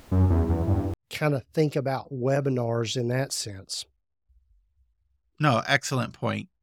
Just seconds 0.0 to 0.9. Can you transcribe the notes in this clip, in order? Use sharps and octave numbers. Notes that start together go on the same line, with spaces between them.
F#2
E2
E2
G2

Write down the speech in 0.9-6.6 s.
kind of think about webinars in that sense. No, excellent point.